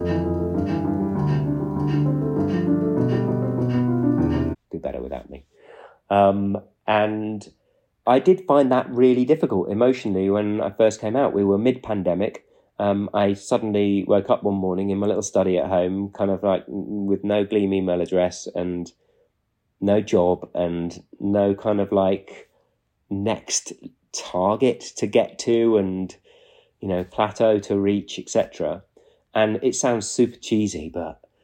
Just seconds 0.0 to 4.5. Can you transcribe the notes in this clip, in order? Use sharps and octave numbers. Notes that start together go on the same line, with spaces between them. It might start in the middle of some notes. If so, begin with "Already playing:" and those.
Already playing: F2 A3
E3
F2
A3
G2
E3
G2
G3
D2
C3
D4
G3
D2
D3
C4
A3
G2
F3
D4
A3
B2
G3
B2
C4
B2
B3
F4
D4
E2
C3